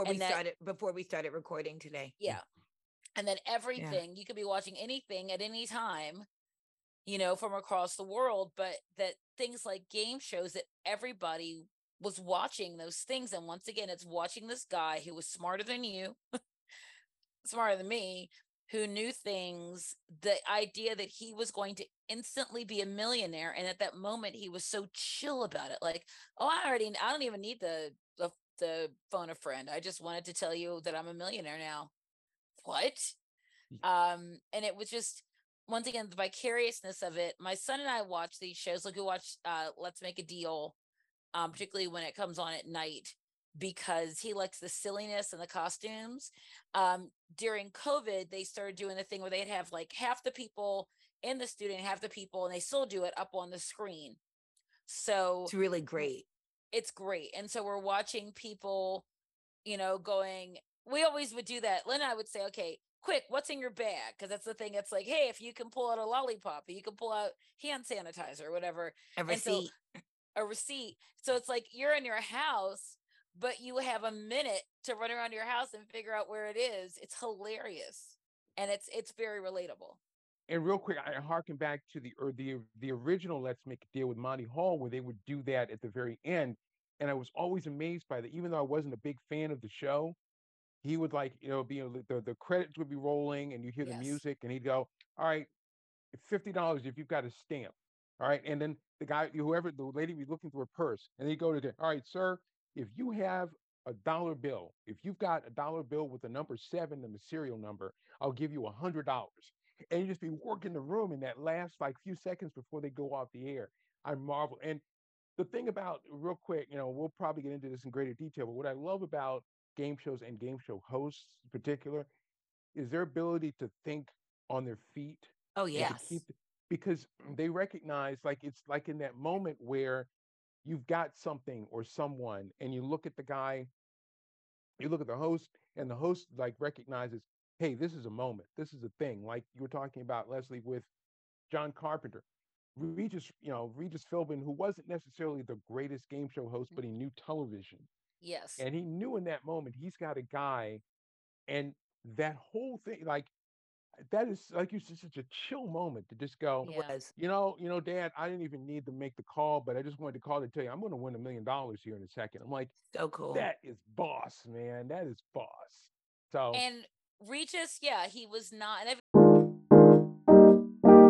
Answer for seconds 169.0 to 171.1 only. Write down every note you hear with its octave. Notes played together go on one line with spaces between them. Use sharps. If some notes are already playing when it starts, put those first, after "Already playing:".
D#3 G#3 D4 F4
D#3 G#3 D4 F4
G3 A#3 D#4 G4
G3 A#3 D#4 G4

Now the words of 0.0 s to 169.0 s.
we that- started before we started recording today. Yeah. And then everything you could be watching anything at any time, you know, from across the world, but that things like game shows that everybody was watching those things. And once again, it's watching this guy who was smarter than you, smarter than me, who knew things, the idea that he was going to instantly be a millionaire. And at that moment, he was so chill about it. Like, oh, I already, I don't even need the, the, the phone a friend. I just wanted to tell you that I'm a millionaire now. What? Um, and it was just once again the vicariousness of it. My son and I watch these shows. Like we watch uh Let's Make a Deal, um, particularly when it comes on at night, because he likes the silliness and the costumes. Um, during COVID, they started doing the thing where they'd have like half the people in the studio, and half the people, and they still do it up on the screen. So It's really great. it's great. And so we're watching people, you know, going, we always would do that. Lynn and I would say, okay, quick, what's in your bag? Because that's the thing. It's like, hey, if you can pull out a lollipop, you can pull out hand sanitizer or whatever, A And so- receipt. a receipt. So it's like you're in your house, but you have a minute to run around your house and figure out where it is. It's hilarious. And it's it's very relatable. and real quick, I harken back to the or the the original Let's Make a Deal with Monty Hall, where they would do that at the very end, and I was always amazed by that. Even though I wasn't a big fan of the show, he would like you know be the the credits would be rolling, and you hear yes. the music, and he'd go, "All right, fifty dollars if you've got a stamp." All right, and then the guy, whoever the lady be looking through her purse, and they go to the, all right, sir, if you have a dollar bill, if you've got a dollar bill with the number seven and the serial number, I'll give you a hundred dollars and you just be working the room in that last like few seconds before they go off the air. I marvel. And the thing about real quick, you know, we'll probably get into this in greater detail, but what I love about game shows and game show hosts in particular is their ability to think on their feet. Oh yes. Keep, because they recognize like it's like in that moment where you've got something or someone and you look at the guy you look at the host and the host like recognizes hey, this is a moment. This is a thing. Like you were talking about, Leslie, with John Carpenter. Regis, you know, Regis Philbin, who wasn't necessarily the greatest game show host, but he mm-hmm. knew television. Yes. And he knew in that moment he's got a guy, and that whole thing, like that is like you said, such a chill moment to just go, yes. you know, you know, Dad, I didn't even need to make the call, but I just wanted to call to tell you I'm going to win a million dollars here in a second. I'm like, so cool. That is boss, man. That is boss. So and Regis, yeah, he was not, and I've